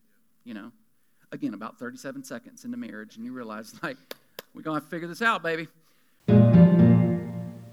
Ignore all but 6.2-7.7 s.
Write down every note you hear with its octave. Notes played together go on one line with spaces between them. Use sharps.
A#2 G#3
F3 G3
A#2 A#3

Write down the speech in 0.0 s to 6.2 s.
You know, again, about 37 seconds into marriage, and you realize, like, we're going to figure this out, baby.